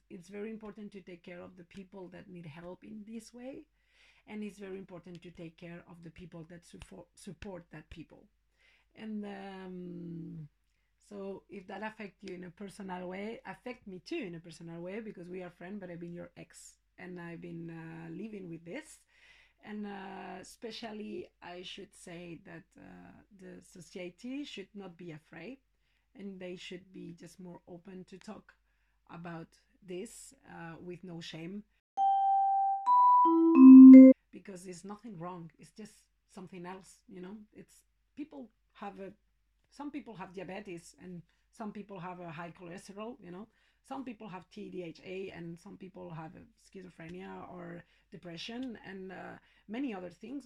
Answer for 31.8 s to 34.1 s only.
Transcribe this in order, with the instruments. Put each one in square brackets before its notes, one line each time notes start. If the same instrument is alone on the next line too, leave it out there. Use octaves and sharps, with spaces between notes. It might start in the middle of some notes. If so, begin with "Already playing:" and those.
[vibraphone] G5
B5
E4
C4
C5